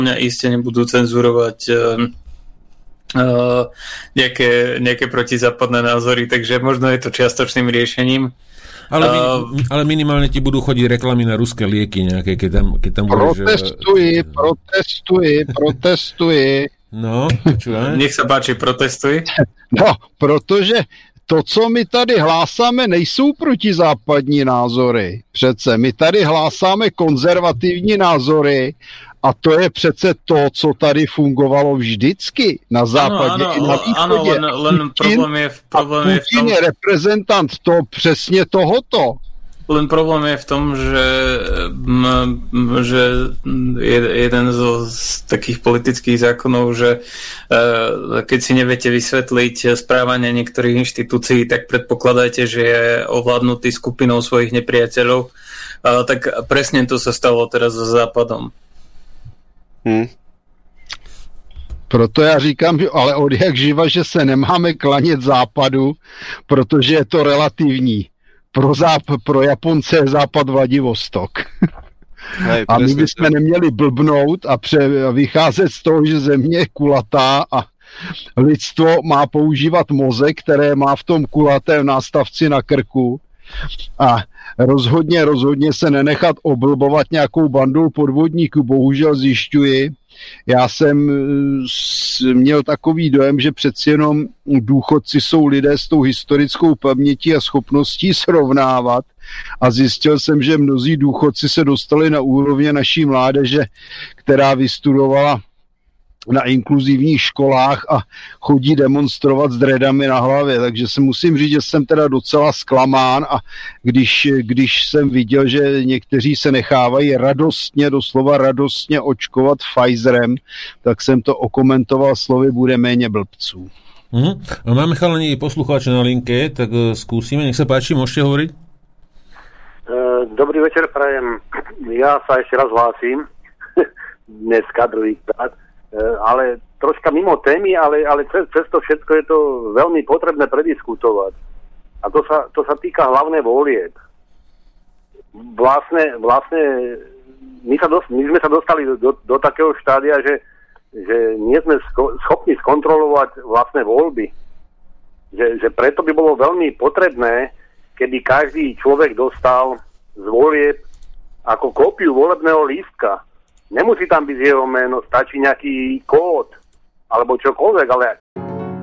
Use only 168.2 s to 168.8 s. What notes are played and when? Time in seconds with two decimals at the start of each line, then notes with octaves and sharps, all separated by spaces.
168.36 G#1 F#2 C#3 F#3 G#4
168.48 A4
168.59 F#4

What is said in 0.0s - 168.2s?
mňa iste nebudú cenzurovať uh, nejaké, nejaké protizápadné názory, takže možno je to čiastočným riešením. Ale, uh, ale minimálne ti budú chodiť reklamy na ruské lieky nejaké, keď tam, keď tam budeš... Protestuj, protestuj, protestuj. No, počúvaj. Nech sa páči, protestuj. No, protože to, co my tady hlásáme, nejsou protizápadní názory. Přece my tady hlásáme konzervativní názory a to je přece to, co tady fungovalo vždycky na západě ano, ano, i na východě. Ano, len, len problém je, problém Putin je, v tom... je reprezentant to přesně tohoto. Len problém je v tom, že, že jeden zo z takých politických zákonov, že e, keď si neviete vysvetliť správanie niektorých inštitúcií, tak predpokladajte, že je ovládnutý skupinou svojich nepriateľov. Tak presne to sa stalo teraz so Západom. Hmm. Proto já říkám, že ale od jak živa, že se nemáme klanět západu, protože je to relativní pro, záp- pro Japonce západ Vladivostok. Hej, a my bychom neměli blbnout a pře- vycházet z toho, že země je kulatá a lidstvo má používat mozek, které má v tom kulatém nástavci na krku a rozhodně, rozhodně se nenechat oblbovat nějakou bandou podvodníků. Bohužel zjišťuji, já jsem eh, měl takový dojem, že přeci jenom důchodci jsou lidé s tou historickou pamětí a schopností srovnávat. A zjistil jsem, že mnozí důchodci se dostali na úrovně naší mládeže, která vystudovala na inkluzivních školách a chodí demonstrovat s dredami na hlavě, takže se musím říct, že jsem teda docela zklamán a když, když jsem viděl, že někteří se nechávají radostně, doslova radostně očkovat Pfizerem, tak jsem to okomentoval slovy bude méně blbců. Mm-hmm. Máme chalani poslucháče na linke, tak uh, skúsime, nech sa páči, môžete hovoriť? Uh, dobrý večer, prajem. Ja sa ešte raz hlásim, dneska druhýkrát. E, ale troška mimo témy, ale, ale cez, cez to všetko je to veľmi potrebné prediskutovať. A to sa, to sa týka hlavné volieb. Vlastne, vlastne my, sa dos, my sme sa dostali do, do, do takého štádia, že, že nie sme sko, schopní skontrolovať vlastné voľby. Že, že preto by bolo veľmi potrebné, keby každý človek dostal z volieb ako kópiu volebného lístka Nemusí tam byť jeho meno, stačí nejaký kód alebo čokoľvek, ale